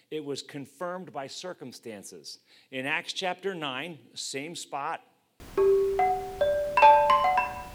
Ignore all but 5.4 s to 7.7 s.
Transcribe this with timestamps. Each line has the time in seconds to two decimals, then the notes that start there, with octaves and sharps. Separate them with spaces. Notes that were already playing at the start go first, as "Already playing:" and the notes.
5.58 G4
5.99 F#5
6.41 D5
6.77 B5
6.82 D5 A5
7.10 C6
7.24 F#5
7.38 B5